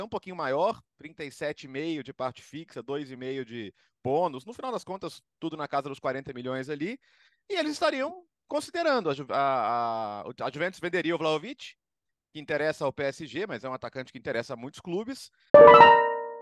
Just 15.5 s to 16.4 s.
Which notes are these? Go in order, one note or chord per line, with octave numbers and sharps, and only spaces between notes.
D5
A#4
B5
E6
A#5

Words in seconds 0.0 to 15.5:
um pouquinho maior, 37,5 de parte fixa, 2,5 de bônus. No final das contas, tudo na casa dos 40 milhões ali. E eles estariam considerando. A, a, a, Juventus venderia o Vlahovic, que interessa ao PSG, mas é um atacante que interessa a muitos clubes,